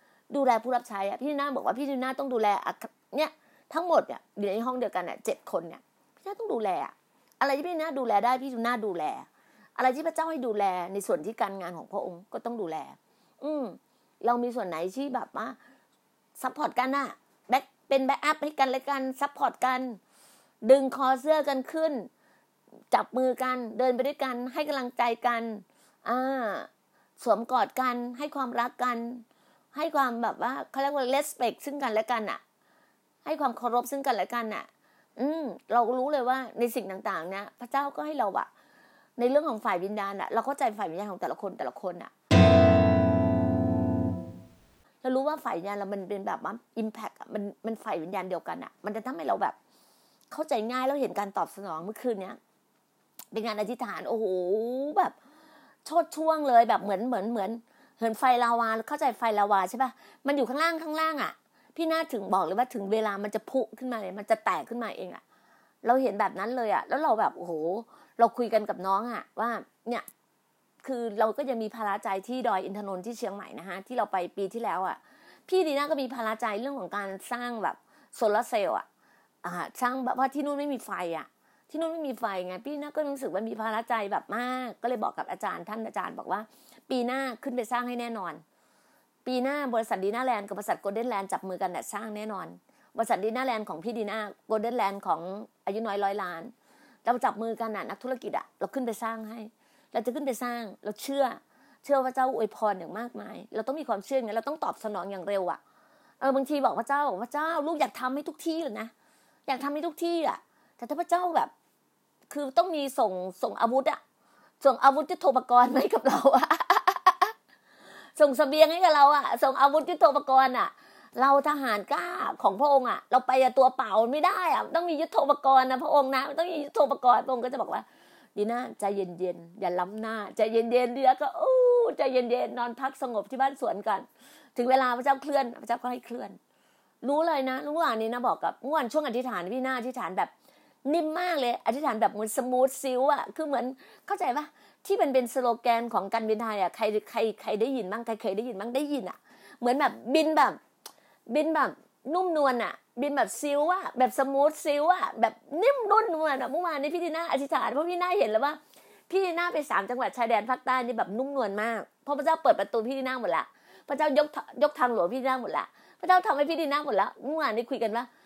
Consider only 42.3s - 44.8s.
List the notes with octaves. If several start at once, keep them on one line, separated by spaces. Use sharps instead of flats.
F#2 A2 F3 A3 B3 E4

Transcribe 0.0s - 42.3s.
ดูแลผู้รับใช้อะพี่ดีน่าบอกว่าพี่ดีน่าต้องดูแลเนี่ยทั้งหมดเนี่ยอยู่ในห้องเดียวกันเนี่ยเจ็ดคนเนี่ยพี่ดีน่าต้องดูแลอะไรที่พี่น่าดูแลได้พี่ดีน่าดูแลอะไรที่พระเจ้าให้ดูแลในส่วนที่การงานของพระองค์ก็ต้องดูแลอืมเรามีส่วนไหนที่แบบว่า support กันอะ back เป็น backup ให้กันและกัน support กัน ดึงคอเสื้อกันขึ้นจับมือกันเดินไปด้วยกัน ให้กำลังใจกันอ่าสวมกอดกันให้ความรักกัน ให้ความแบบว่าเขาเรียกว่า respect ซึ่งกันและกันอะ ให้ความเคารพซึ่งกันและกันอะอืม เรารู้เลยว่าในสิ่งต่างๆเนี่ยพระเจ้าก็ให้เราอะในเรื่องของฝ่ายวิญญาณอะเราเข้าใจฝ่ายวิญญาณของแต่ละคนแต่ละคนอะ